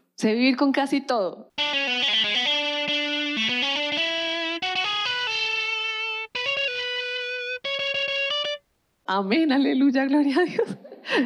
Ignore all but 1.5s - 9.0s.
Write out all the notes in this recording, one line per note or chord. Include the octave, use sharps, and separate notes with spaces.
D4
C#4
B3
C#4
G#3
A3
G#3
B3
D4
D4
A3
B3
C#4
D4
D4
E4
F#4
F#4
G#4
B4
A4
B4
C#5
C#5
B4
C#5
C#5
C#5
C#5
D5
D5